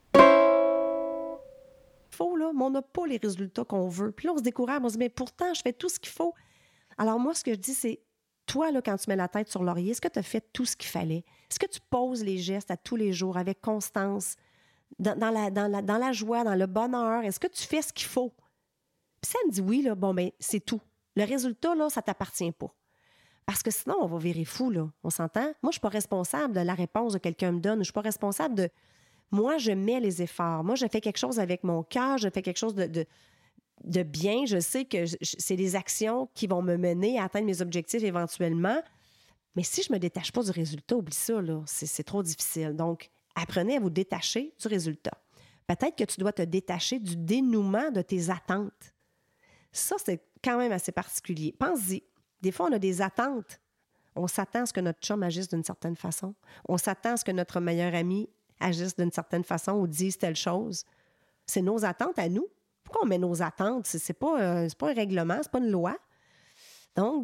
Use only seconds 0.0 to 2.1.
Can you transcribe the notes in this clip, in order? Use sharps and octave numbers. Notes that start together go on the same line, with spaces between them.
C#4 E4 C5 C#5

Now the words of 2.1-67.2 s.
faut, là, mais on n'a pas les résultats qu'on veut. Puis là, on se décourage, on se dit, mais pourtant, je fais tout ce qu'il faut. Alors, moi, ce que je dis, c'est Toi, là, quand tu mets la tête sur l'oreiller, est-ce que tu as fait tout ce qu'il fallait? Est-ce que tu poses les gestes à tous les jours avec constance, dans, la, joie, dans le bonheur? Est-ce que tu fais ce qu'il faut? Puis elle me dit oui, là, bon, ben, c'est tout. Le résultat, là, ça t'appartient pas. Parce que sinon, on va virer fou, là. On s'entend? Moi, je suis pas responsable de la réponse que quelqu'un me donne. Je suis pas responsable de. Moi, je mets les efforts. Moi, je fais quelque chose avec mon cœur. Je fais quelque chose de, de bien. Je sais que c'est des actions qui vont me mener à atteindre mes objectifs éventuellement. Mais si je me détache pas du résultat, oublie ça, là. C'est trop difficile. Donc, apprenez à vous détacher du résultat. Peut-être que tu dois te détacher du dénouement de tes attentes. Ça, c'est quand même assez particulier. Pense-y. Des fois, on a des attentes. On s'attend à ce que notre chum agisse d'une certaine façon. On s'attend à ce que notre meilleur ami agisse d'une certaine façon ou dise telle chose. C'est nos attentes à nous. On met nos attentes? C'est pas, euh, pas un règlement, c'est pas une loi. Donc,